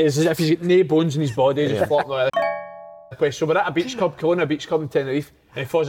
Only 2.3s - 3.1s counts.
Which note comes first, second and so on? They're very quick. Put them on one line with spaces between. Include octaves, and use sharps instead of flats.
C#6 E5 D5 G#5